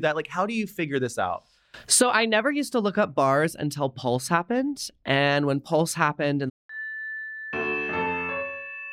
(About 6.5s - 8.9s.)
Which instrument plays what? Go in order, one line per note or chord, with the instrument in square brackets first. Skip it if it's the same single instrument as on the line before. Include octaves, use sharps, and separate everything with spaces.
[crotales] A6
[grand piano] D2 [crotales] E7
[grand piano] F2 A4
C#5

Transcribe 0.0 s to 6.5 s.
that? Like how do you figure this out? So I never used to look up bars until Pulse happened. And when Pulse happened and